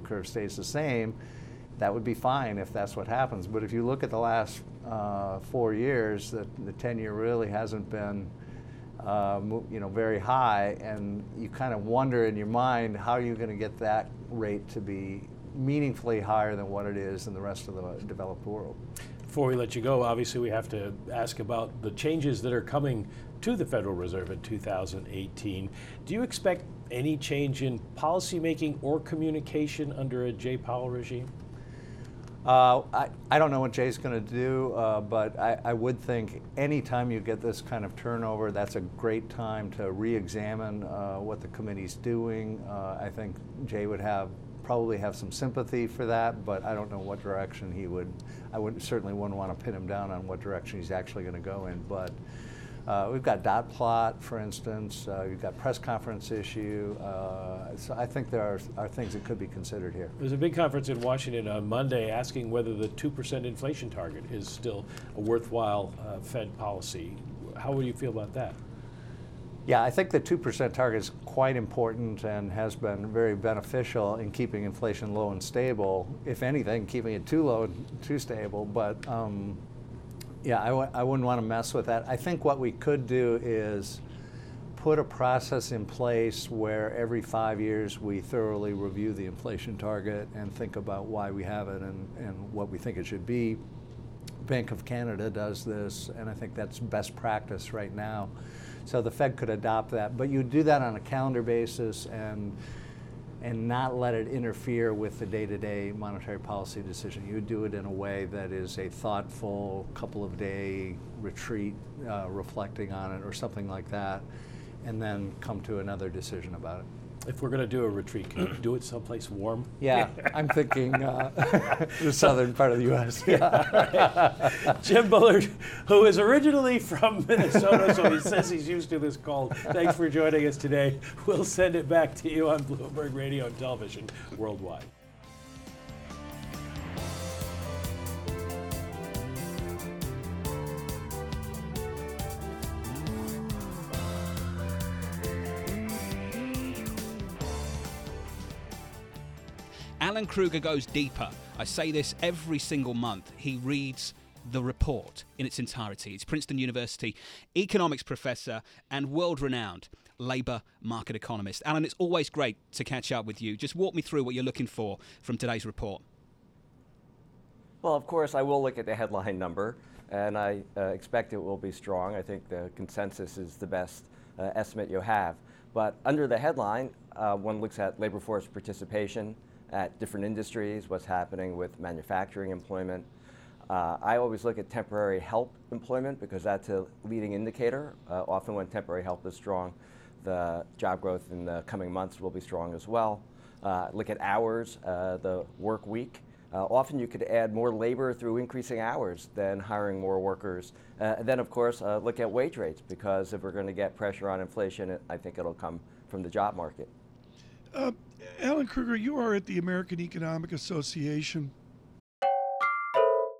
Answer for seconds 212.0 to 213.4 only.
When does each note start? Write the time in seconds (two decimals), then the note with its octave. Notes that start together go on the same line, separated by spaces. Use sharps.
212.22 C#5 F#5 G5
212.61 D6 F6 C7
212.94 A4 A#4 C5 C#5 E5 B5